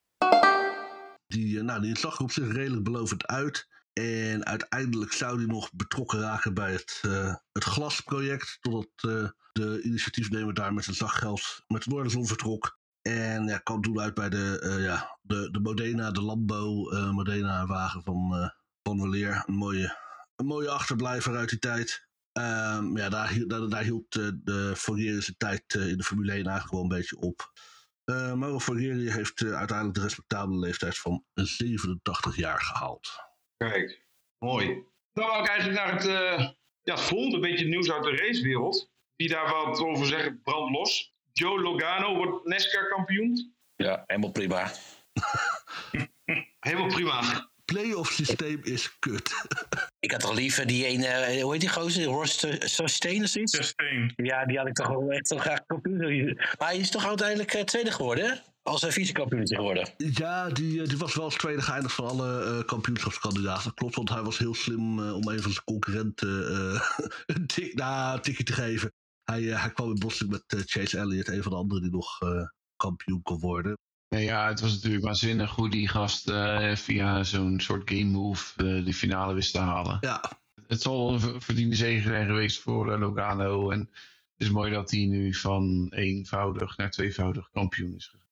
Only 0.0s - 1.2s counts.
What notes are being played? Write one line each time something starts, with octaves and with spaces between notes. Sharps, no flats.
F#4
F5
G4